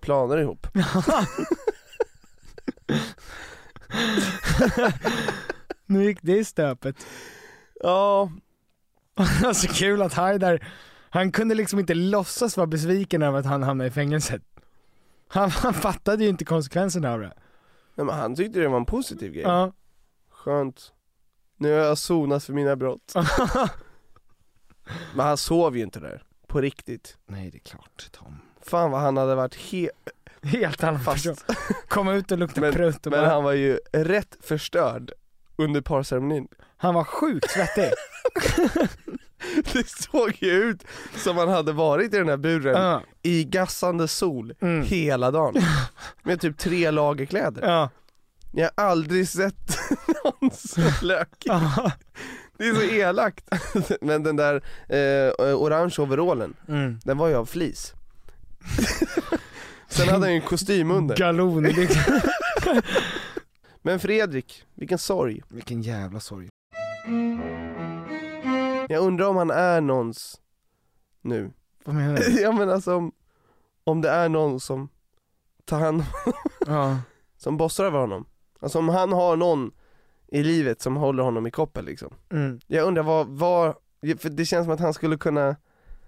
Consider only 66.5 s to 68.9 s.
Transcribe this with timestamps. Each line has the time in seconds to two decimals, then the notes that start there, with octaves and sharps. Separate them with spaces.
66.73 E5
67.05 A#3
67.37 E2
67.75 E3
68.06 D#4
68.41 C4